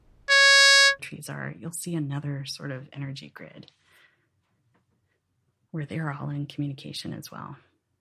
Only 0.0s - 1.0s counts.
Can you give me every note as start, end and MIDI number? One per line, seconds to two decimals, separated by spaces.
0.30 0.89 73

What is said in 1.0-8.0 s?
trees are, you'll see another sort of energy grid where they're all in communication as well